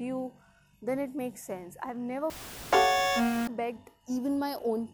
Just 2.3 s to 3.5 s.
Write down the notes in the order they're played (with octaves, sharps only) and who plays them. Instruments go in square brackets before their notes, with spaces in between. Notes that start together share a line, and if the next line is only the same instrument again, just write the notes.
[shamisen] G4 A4 F5 [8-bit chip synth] C#5 A6 [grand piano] F#5
[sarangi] A#3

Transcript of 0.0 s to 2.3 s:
you, then it makes sense. I've never